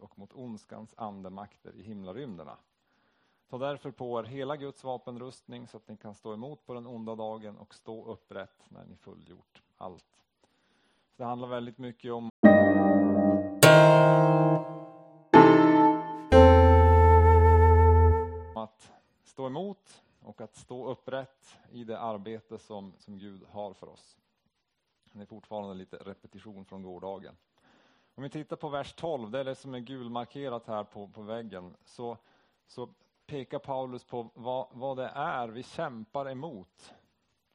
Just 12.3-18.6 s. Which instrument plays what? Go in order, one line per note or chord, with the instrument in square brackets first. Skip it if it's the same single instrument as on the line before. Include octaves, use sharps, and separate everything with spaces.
[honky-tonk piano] G#1 G2 D4 D#5 G5 A#6
[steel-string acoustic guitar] D#3 E3 C5
[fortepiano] C3 E3 [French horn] D#4 [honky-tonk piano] A4
[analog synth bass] E2 [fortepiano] C4 [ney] A4